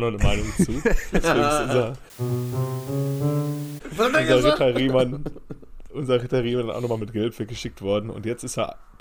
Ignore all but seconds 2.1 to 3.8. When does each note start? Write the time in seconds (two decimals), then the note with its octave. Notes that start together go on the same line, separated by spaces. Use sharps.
2.20 B2
2.53 C3
2.87 C#3
3.21 D3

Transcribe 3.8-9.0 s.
er unser? Ritter Riemann, unser Ritter Riemann auch nochmal mit Gelb weggeschickt worden. Und jetzt ist er